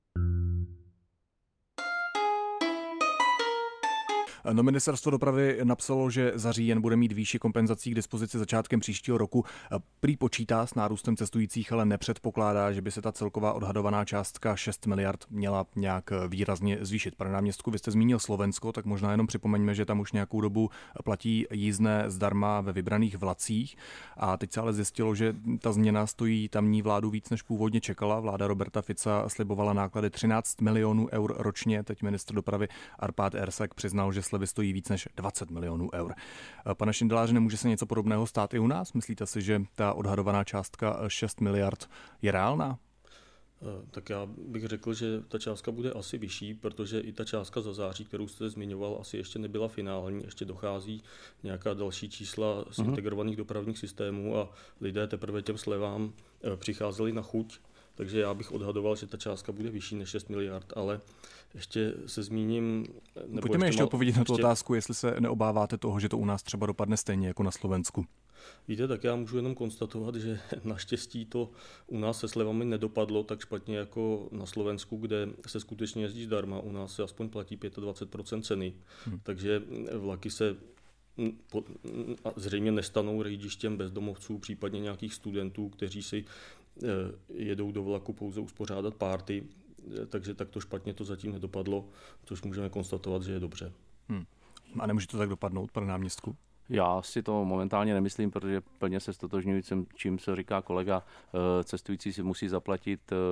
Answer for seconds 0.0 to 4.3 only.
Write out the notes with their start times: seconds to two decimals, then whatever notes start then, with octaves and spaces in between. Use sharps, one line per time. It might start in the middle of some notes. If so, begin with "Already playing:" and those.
0.16 F2
1.78 F5
2.15 G#4
2.61 E4
3.01 D#5
3.20 B5
3.39 A#4
3.83 A5
4.09 G#4